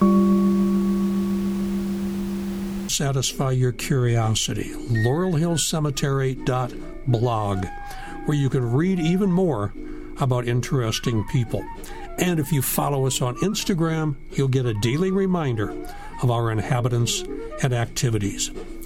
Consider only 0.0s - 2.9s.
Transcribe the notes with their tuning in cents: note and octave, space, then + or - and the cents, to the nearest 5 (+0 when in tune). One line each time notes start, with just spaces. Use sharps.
G3 +0 F4 -20 C#6 +15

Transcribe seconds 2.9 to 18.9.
satisfy your curiosity laurelhillcemetery.blog, where you can read even more about interesting people. And if you follow us on Instagram, you'll get a daily reminder of our inhabitants and activities.